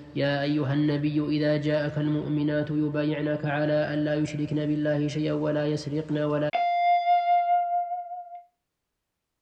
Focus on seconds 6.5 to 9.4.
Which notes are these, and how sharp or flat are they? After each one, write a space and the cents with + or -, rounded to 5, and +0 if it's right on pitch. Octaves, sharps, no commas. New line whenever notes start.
F5 +5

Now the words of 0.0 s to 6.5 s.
يا أيها النبي إذا جاءك المؤمنات يبايعنك على الا يشركن بالله شيئا ولا يسرقن ولا